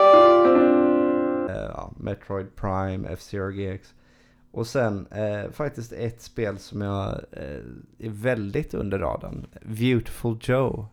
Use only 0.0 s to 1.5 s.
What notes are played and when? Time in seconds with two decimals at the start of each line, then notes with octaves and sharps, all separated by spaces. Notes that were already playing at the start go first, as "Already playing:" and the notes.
Already playing: G4 D5
0.13 F4
0.45 C4
0.55 D4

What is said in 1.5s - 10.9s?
ja, Metroid Prime, F-Zero GX. Och sen eh, faktiskt ett spel som jag eh, är väldigt under radarn. Beautiful Joe.